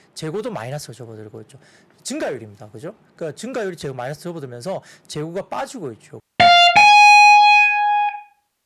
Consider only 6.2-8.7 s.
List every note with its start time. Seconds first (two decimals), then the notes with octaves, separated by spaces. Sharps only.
6.40 F5
6.77 G#5